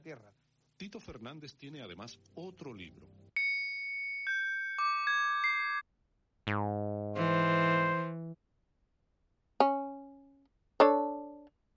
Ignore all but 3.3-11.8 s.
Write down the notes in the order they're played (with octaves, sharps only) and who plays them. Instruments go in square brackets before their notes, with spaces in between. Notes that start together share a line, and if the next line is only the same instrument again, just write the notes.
[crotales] C#7
G6
D6
G#6
C7
[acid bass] G#2
[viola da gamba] E3 [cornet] C5
[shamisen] C#4
D4 A4 C#5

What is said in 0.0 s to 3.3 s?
tierra. Tito Fernández tiene además otro libro,